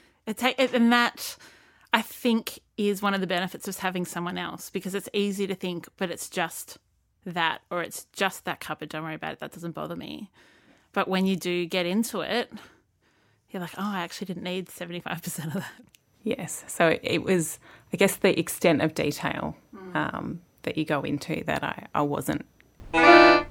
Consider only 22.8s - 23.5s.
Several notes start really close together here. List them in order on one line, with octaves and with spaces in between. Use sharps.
E3 B3 D4 F4 D#4